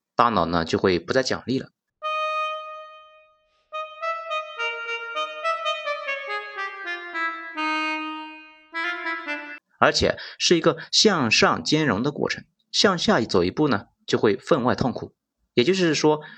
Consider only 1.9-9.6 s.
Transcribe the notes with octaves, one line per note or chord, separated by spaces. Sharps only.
D#5
D#5
E5
D#5
A#4
A#4
D#5
E5
D#5
D5
C#5
G#4
G4
F4
E4
D#4
E4
F4
E4
D4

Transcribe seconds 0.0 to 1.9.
大脑呢就会不再奖励了，